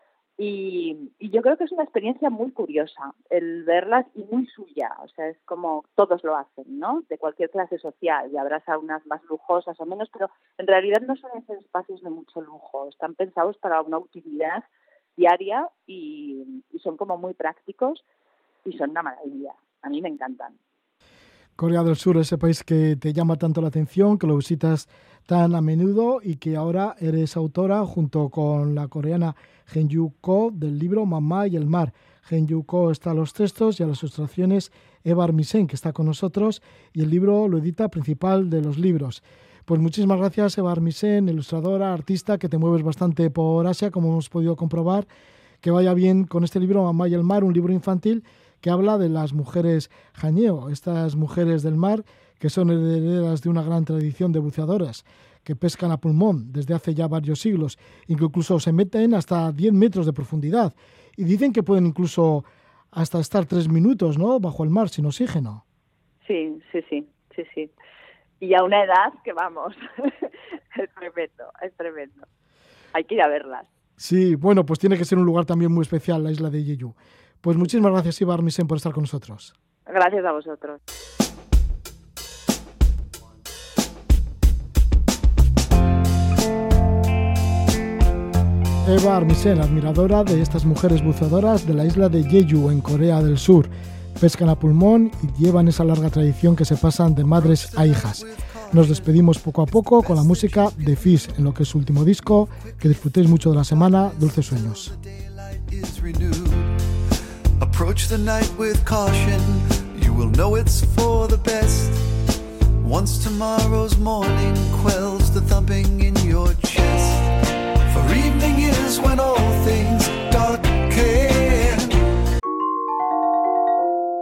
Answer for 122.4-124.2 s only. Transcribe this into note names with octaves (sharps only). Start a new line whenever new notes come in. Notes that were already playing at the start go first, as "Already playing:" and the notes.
D#4 F#4 A#4 C#6
C6
D#4 F#4 A#4
A5
F#5
D#4 F#4 A#4 F5
F5
F5
D#4 F#4 A#4 F#5
F5
F5
F4 C5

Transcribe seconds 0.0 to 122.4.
y, y, yo creo que es una experiencia muy curiosa el verlas y muy suya, o sea, es como todos lo hacen, ¿no? De cualquier clase social, y habrá saunas más lujosas o menos, pero en realidad no son esos espacios de mucho lujo, están pensados para una utilidad diaria y, y son como muy prácticos y son una maravilla, a mí me encantan. Corea del Sur, ese país que te llama tanto la atención, que lo visitas tan a menudo y que ahora eres autora junto con la coreana Gen Yu Ko del libro Mamá y el mar. Gen Yu Ko está a los textos y a las ilustraciones Eva Armisen, que está con nosotros, y el libro lo edita principal de los libros. Pues muchísimas gracias, Eva Armisen, ilustradora, artista, que te mueves bastante por Asia, como hemos podido comprobar. Que vaya bien con este libro Mamá y el mar, un libro infantil que habla de las mujeres jañeo, estas mujeres del mar que son herederas de una gran tradición de buceadoras que pescan a pulmón desde hace ya varios siglos, incluso se meten hasta 10 metros de profundidad y dicen que pueden incluso hasta estar tres minutos ¿no? bajo el mar sin oxígeno. Sí, sí, sí, sí, sí. Y a una edad que vamos, es tremendo, es tremendo. Hay que ir a verlas. Sí, bueno, pues tiene que ser un lugar también muy especial, la isla de Jeju. Pues muchísimas gracias, Ibar Misen, por estar con nosotros. Gracias a vosotros. Eva Armisen, admiradora de estas mujeres buceadoras de la isla de Jeju, en Corea del Sur. Pescan a pulmón y llevan esa larga tradición que se pasan de madres a hijas. Nos despedimos poco a poco con la música de Fish en lo que es su último disco. Que disfrutéis mucho de la semana. Dulces sueños. Approach the night with caution, you will know it's for the best. Once tomorrow's morning quells the thumping in your chest. For evening is when all things darken,